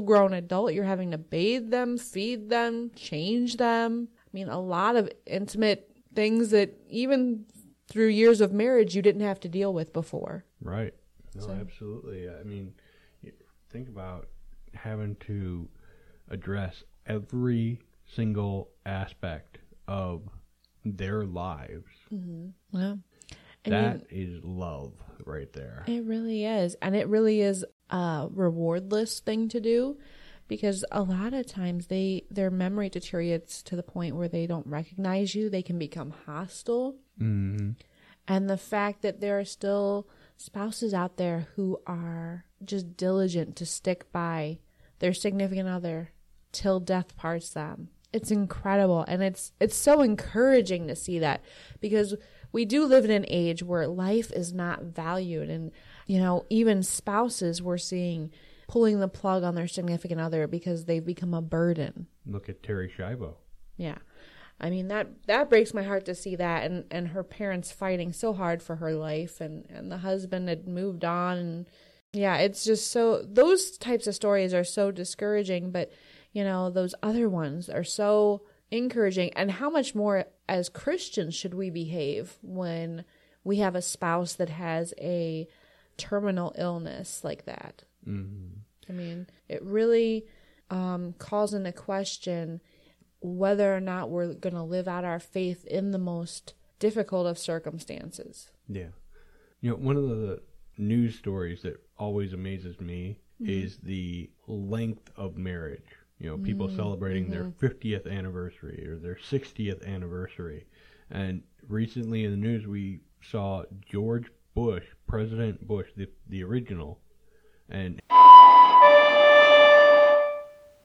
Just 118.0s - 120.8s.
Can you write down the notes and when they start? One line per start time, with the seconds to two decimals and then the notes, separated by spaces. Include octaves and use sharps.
118.12 B5
118.83 D5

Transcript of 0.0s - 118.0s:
grown adult. You're having to bathe them, feed them, change them. I mean, a lot of intimate things that even through years of marriage you didn't have to deal with before. Right. No, absolutely. I mean, think about having to address every single aspect of their lives. Mm-hmm. Yeah. That is love right there. It really is. And it really is a rewardless thing to do because a lot of times they their memory deteriorates to the point where they don't recognize you. They can become hostile. hmm And the fact that there are still spouses out there who are just diligent to stick by their significant other till death parts them. It's incredible and it's it's so encouraging to see that because we do live in an age where life is not valued and you know even spouses we're seeing pulling the plug on their significant other because they've become a burden. Look at Terri Schiavo. Yeah. I mean that that breaks my heart to see that and and her parents fighting so hard for her life and and the husband had moved on and yeah, it's just so those types of stories are so discouraging, but you know, those other ones are so encouraging and how much more as Christians should we behave when we have a spouse that has a terminal illness like that? I mean, it really um, calls into question whether or not we're going to live out our faith in the most difficult of circumstances. Yeah. You know, one of the news stories that always amazes me is the length of marriage. You know, people mm, celebrating their mm-hmm. 50th anniversary or their 60th anniversary. And recently in the news, we saw George Bush, President Bush, the, the original, and